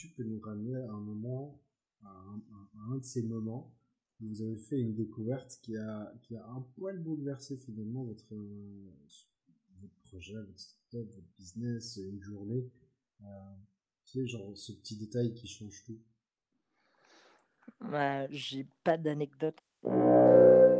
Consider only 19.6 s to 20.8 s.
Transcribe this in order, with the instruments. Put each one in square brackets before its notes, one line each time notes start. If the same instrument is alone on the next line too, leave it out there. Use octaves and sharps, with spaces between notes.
[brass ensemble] B1
[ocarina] C5